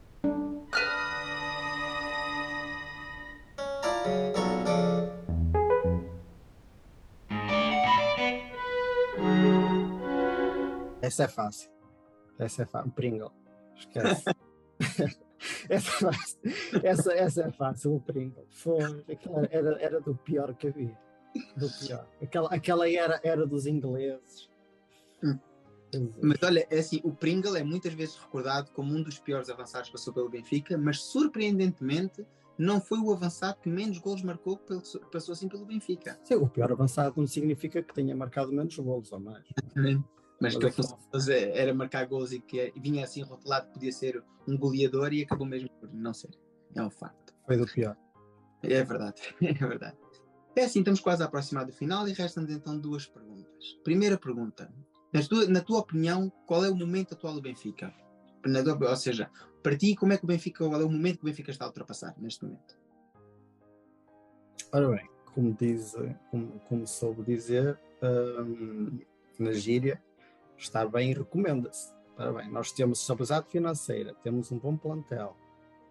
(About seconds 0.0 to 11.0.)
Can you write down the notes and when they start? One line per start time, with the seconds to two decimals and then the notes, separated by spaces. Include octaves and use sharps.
0.24 D4
0.73 D3 D4 B4 B5 D#6 F6 F#6 A#6
3.58 C#4
3.83 E4 F4 D5 A5 A#5
4.05 F#2 C#3
4.34 B1 A#2 B3 A4 A#5 C#6
4.65 F2 C#3 D4 A4 D6
5.29 E2
5.55 G#4
5.70 B4
5.84 F2
7.31 G#2
7.49 A3 D5
7.72 F#5
7.84 A#2 B5
7.98 D5
8.18 B3
8.52 B4
9.17 D#3 F#3 G#4 A#5
9.99 C#4 F4 F#4 B4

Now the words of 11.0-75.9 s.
essa é fácil. Essa é fácil. O Pringle. Esquece. essa, é fácil. essa, essa é fácil, o Pringle. Foi, era, era do pior que havia. Do pior. Aquela, aquela era, era dos ingleses. Mas olha, é assim, o Pringle é muitas vezes recordado como um dos piores avançados que passou pelo Benfica, mas surpreendentemente não foi o avançado que menos gols marcou que passou assim pelo Benfica. Sim, o pior avançado não significa que tenha marcado menos gols ou mais. mas, que função era marcar gols e que vinha assim rotulado que podia ser um goleador e acabou mesmo por não ser. É um facto. Foi do pior. É verdade, é verdade. É assim, estamos quase a aproximar do final e restam-nos então duas perguntas. Primeira pergunta: na tua, na tua opinião, qual é o momento atual do Benfica? Tua, ou seja, para ti, como é que o Benfica, qual é o momento que o Benfica está a ultrapassar neste momento? Ora bem, como, diz, como, como soube dizer, um, na gíria, está bem e recomenda-se. Ora bem, nós temos estabilidade financeira, temos um bom plantel,